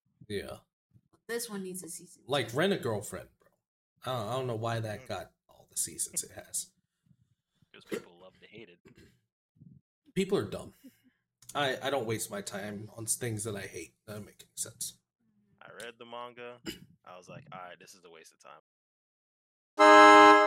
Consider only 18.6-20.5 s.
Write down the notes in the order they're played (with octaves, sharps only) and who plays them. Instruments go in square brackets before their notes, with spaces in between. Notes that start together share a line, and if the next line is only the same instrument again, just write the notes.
[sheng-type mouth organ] D#4 G#4 C6 E6